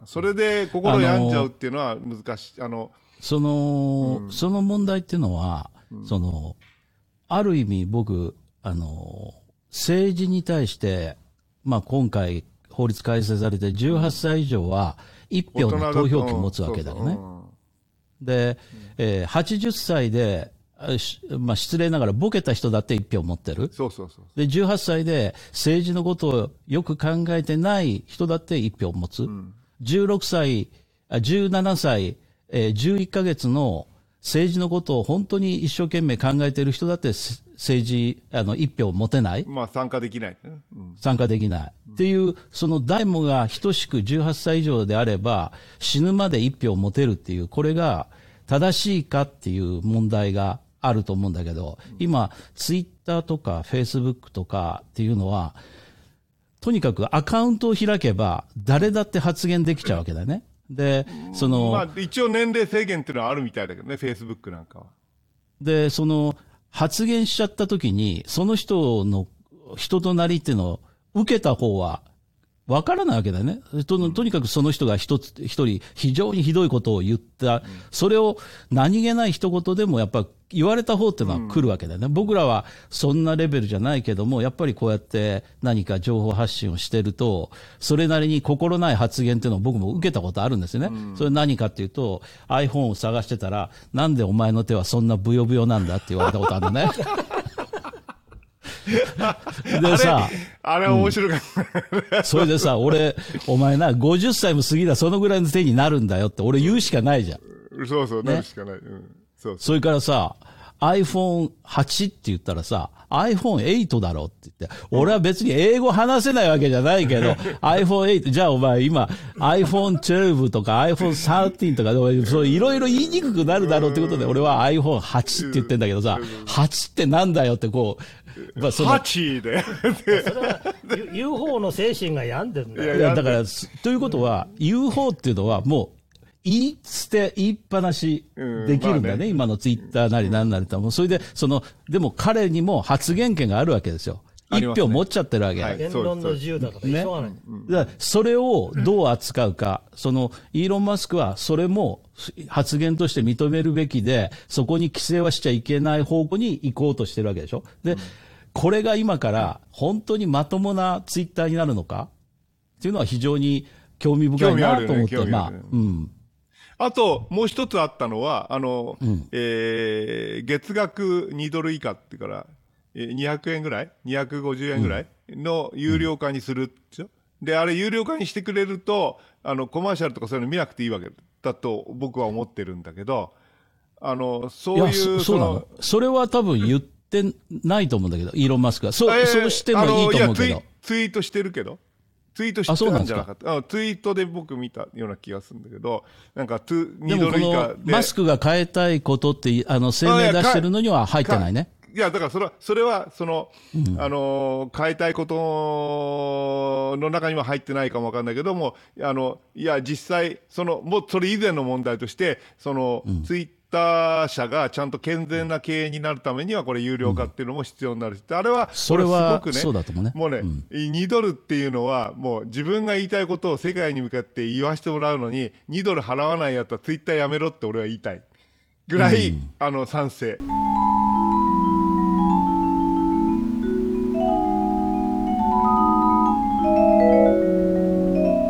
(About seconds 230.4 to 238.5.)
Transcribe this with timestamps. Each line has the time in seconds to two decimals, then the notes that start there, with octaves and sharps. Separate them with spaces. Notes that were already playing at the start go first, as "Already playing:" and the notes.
Already playing: C#4
230.49 G#3 A5
230.65 G#3 G#5
230.75 B5
230.81 G#3 A5
230.98 G#3
231.15 E4
231.31 B3 B5
231.47 F#3
231.64 E4
231.81 F#3
231.98 F#3
232.13 F#3 G#5
232.30 C#4 A5
232.47 E4
232.63 C#4
232.80 E4
232.96 E4
233.12 A3
233.29 B3
233.46 B3
233.63 F#4
233.78 F#4
233.95 B3
234.12 F#4 E5
234.20 F#5
234.28 D#4 G#5
234.44 G#3
234.61 B3
234.77 D#4
234.94 B3
235.10 G#3
235.27 A3 F#5
235.39 A5
235.44 F#4
235.51 B5
235.60 A3 D#6
235.77 D#4 D#6
235.93 D#4
236.02 B5
236.10 A3
236.26 C#4 G#5
236.43 G#3
236.51 G#5
236.59 E4
236.64 D#5
236.76 G#3 E5
236.89 D#5
236.92 G#3
237.00 B4
237.09 E4 C#5
237.26 F#4
237.42 F#3
237.59 F#3
237.75 F#3
237.91 C#4
238.07 C#4
238.15 D#5
238.24 B3 E5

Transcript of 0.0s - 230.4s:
それで心病んじゃうっていうのは難しい。あの、その、うん、その問題っていうのは、うん、その、ある意味僕、あの、政治に対して、まあ今回法律改正されて18歳以上は 一票の投票権を持つわけだよね。で、えー、80歳で まあ、失礼ながらボケた人だって一票持ってる。そうそうそう。で、18歳で政治のことをよく考えてない人だって一票持つ。うん、16歳、17歳、えー、11ヶ月の 政治のことを本当に一生懸命考えてる人だって政治、あの、一票持てない。まあ、参加できない、うん、参加できない。うん、っていう、その誰もが等しく18歳以上であれば、死ぬまで一票持てるっていう、これが 正しいかっていう問題があると思うんだけど、今、ツイッターとかフェイスブックとかっていうのは、とにかくアカウントを開けば、誰だって発言できちゃうわけだね。で、その、まあ、一応年齢制限っていうのはあるみたいだけどね、フェイスブックなんかは。で、その、発言しちゃった時に、その人の人となりっていうのを受けた方は、わからないわけだよね。ととにかくその人が一つ、一人、非常にひどいことを言った、それを何気ない一言でもやっぱ言われた方っていうのは来るわけだよね。僕らはそんなレベルじゃないけども、やっぱりこうやって何か情報発信をしてると、それなりに心ない発言っていうのを僕も受けたことあるんですよね。それ何かっていうと、iPhone を探してたら、なんでお前の手はそんなブヨブヨなんだって言われたことあるのね。でさ、あれは面白かった。それでさ、俺、お前な、50歳も過ぎたらそのぐらいの手になるんだよって、俺言うしかないじゃん。そうそう、なるしかない。うん。そうそれからさ、iPhone8 って言ったらさ、iPhone8 だろって言って、俺は別に英語話せないわけじゃないけど、 iPhone8、じゃあお前今、iPhone12 とか iPhone13 とか、そういろいろ言いにくくなるだろうってことで、俺は iPhone8 って言ってんだけどさ、8ってなんだよってこう、まあその、8で。それは U- UFO の精神が病んでるんだよ。いや、だから、すということは、UFO っていうのはもう、言い捨て、言いっぱなしできるんだね。うんまあね今のツイッターなりなんなりともうそれで、その、でも彼にも発言権があるわけですよ。一ね票持っちゃってるわけ。はい言論の自由だからしょうがない。だからそれをどう扱うか、その、イーロン・マスクはそれも発言として認めるべきで、そこに規制はしちゃいけない方向に行こうとしてるわけでしょ。で、これが今から本当にまともなツイッターになるのか？っていうのは非常に興味深いなと思って、あるねまあうん。あと、もう一つあったのは、あの、えー月額2ドル以下ってから、えー200円ぐらい ?250 円ぐらいの有料化にするでしょ、で、あれ有料化にしてくれると、あの、コマーシャルとかそういうの見なくていいわけだと僕は思ってるんだけど、あの、そいうや、いう、そそうなの。それは多分言ってないと思うんだけど、イーロン・マスクは。そう、そうしてもいいと思うけあのやツイど。ツイートしてるけど。ツイートしてたんじゃなかった。あツイートで僕見たような気がするんだけど、なんか2、2でもこドル以下ので。マスクが変えたいことって、あの、声明出してるのには入ってないね。いや、だからそれは、それは、その、あのー、変えたいことの中には入ってないかもわかんないけども、あの、いや、実際、その、もう、それ以前の問題として、その、ツイッター社がちゃんと健全な経営になるためには、これ有料化っていうのも必要になるし、あれは、それはこすごくね、そうだと思うね。もうね、2ドルっていうのは、もう自分が言いたいことを世界に向かって言わせてもらうのに、2ドル払わないやったらツイッターやめろって俺は言いたい。ぐらい、あの、賛成。